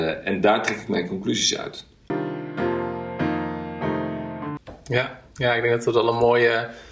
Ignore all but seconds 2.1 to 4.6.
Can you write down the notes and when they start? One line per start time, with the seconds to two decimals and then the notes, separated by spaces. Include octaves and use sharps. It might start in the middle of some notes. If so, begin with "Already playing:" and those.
Already playing: C3 D#3 G3 D4 F4
2.57 F2 C3 F3 A#3 F4
3.19 F2 D#3 A#3 D#4
3.81 F2 C3 D#3 A3 D#4
4.42 D3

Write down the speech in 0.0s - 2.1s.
en daar trek ik mijn conclusies uit.